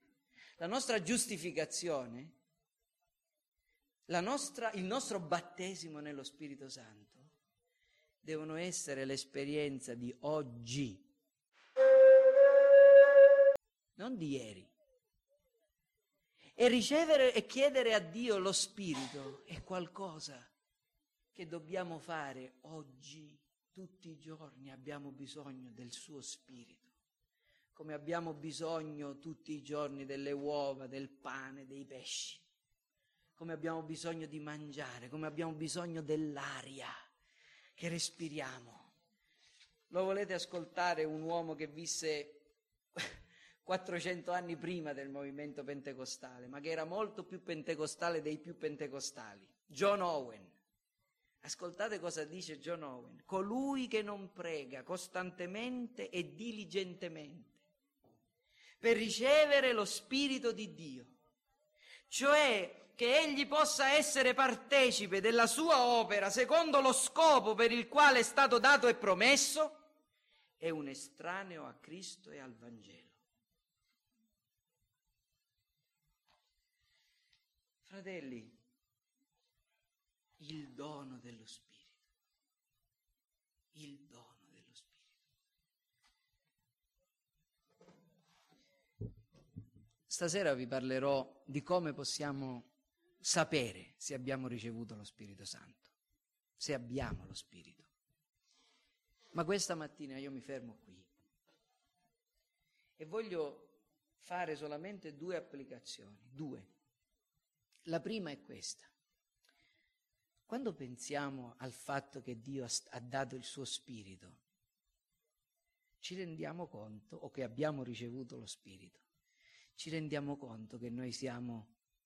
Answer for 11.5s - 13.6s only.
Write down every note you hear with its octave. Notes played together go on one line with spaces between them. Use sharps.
C5
C#5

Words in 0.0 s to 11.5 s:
la nostra giustificazione, la nostra, il nostro battesimo nello Spirito Santo devono essere l'esperienza di oggi,